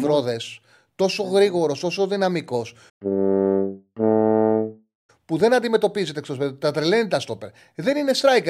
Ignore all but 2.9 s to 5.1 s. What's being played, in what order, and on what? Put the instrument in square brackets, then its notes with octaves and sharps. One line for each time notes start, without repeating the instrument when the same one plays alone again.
[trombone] G2
A2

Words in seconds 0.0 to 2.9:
νευρόδες, τόσο γρήγορος, τόσο δυναμικός,